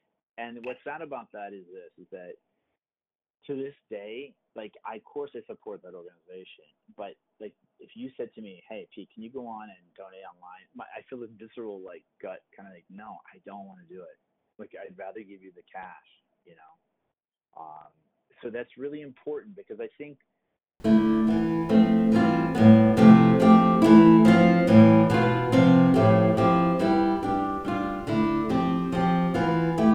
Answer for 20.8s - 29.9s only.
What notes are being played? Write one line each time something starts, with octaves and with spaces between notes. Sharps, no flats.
D3 A3 E4
E3 B3 E4
F3 A3 C4
E3 G3 C4 F4
A2 G3 B3
C3 F3 A3 E4 G4
F3 A3 C4 G4
E3 A3 E4
F3 C4 F4
A2 E3 G3
B2 B3 F4
C3 F3 C4
A2 F3 A3 E4 G4
F3 C4 E4 G4
G3 B3 E4 G4
G3 D4 G4
G3 D4 F4
D3 A3 E4
F3 C4 G4
F3 C4 G4
E3 B3 F4
A3 E4 G4